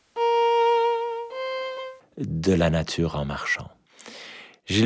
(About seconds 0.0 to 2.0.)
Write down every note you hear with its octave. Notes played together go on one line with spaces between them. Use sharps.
A#4
C5